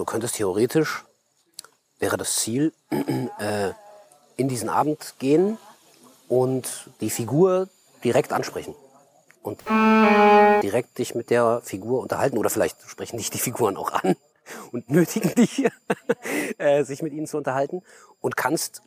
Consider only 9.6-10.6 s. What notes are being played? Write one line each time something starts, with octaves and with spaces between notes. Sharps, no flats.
A3
G#3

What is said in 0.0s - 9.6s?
du könntest theoretisch, wäre das Ziel, äh, in diesen Abend gehen und die Figur direkt ansprechen. Und